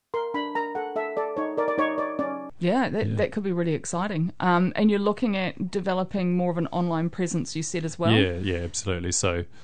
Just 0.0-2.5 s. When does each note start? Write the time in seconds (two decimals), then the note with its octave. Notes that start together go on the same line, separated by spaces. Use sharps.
0.14 A#4 C6
0.34 D4 B5
0.55 A#4 A#5
0.75 A4 F#5
0.96 A4 E5
1.17 A4 D5
1.37 D#4 C#5
1.57 A#4 D5
1.68 D5
1.78 D#4 C#5
1.98 C#5 D5
2.19 C#4 D5